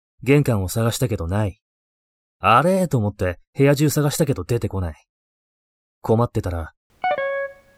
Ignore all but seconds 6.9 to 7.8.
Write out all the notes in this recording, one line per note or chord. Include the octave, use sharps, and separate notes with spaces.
F#5
D5
C#5